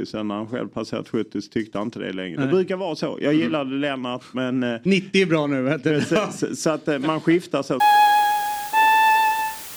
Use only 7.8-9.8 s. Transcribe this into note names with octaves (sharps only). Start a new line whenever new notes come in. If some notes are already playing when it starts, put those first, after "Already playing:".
Already playing: G#5
A5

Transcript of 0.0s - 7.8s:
Sen när han själv passerat 70 så tyckte han inte det längre. Det Nej. brukar vara så. Jag gillade Lennart men... eh, 90 är bra nu. vet du. så, så att man skiftar så.